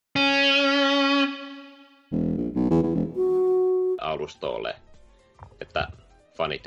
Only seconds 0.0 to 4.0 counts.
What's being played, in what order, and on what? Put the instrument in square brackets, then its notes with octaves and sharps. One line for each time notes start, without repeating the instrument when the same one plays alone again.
[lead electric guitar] C#4
[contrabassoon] E1
A#1
B1
E2
E2
E1
[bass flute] F#4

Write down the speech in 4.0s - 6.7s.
alustoille. Että fanit